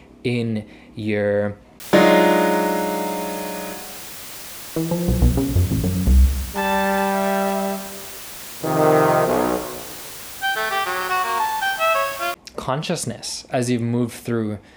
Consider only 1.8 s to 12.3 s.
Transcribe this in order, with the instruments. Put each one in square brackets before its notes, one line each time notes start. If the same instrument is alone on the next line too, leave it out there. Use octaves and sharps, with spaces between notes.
[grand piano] F#3 G#3 D4 D#4 F4
[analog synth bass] E3
F3
B1
B1
C#3
F#2
A1
F#2
C2
[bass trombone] G3 [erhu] A5
[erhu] E5
[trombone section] F2 C3 D#3
B1
[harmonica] G5
A3
G4
F#3
F#4
A#3
A5
G5
E5
C#5
F4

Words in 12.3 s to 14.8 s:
consciousness as you've moved through